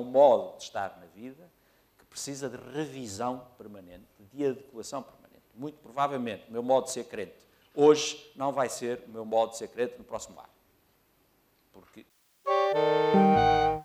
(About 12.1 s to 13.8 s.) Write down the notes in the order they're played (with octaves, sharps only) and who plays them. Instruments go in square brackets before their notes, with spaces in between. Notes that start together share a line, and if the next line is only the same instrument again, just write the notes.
[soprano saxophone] G4 [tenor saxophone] C#5 [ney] D5
[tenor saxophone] D#3 [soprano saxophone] A4
[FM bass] G3 [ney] G5
[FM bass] A1 [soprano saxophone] F#5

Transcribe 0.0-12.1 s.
modo de estar na vida que precisa de revisão permanente, de adequação permanente. Muito provavelmente, o meu modo de ser crente hoje não vai ser o meu modo de ser crente no próximo ano. Porque